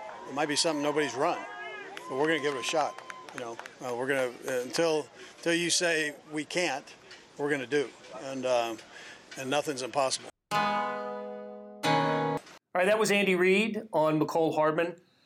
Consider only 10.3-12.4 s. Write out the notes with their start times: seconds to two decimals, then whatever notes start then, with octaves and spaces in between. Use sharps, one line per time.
10.51 G#3 B3
11.83 B2 D#3 A#3 C#4 B4 F#5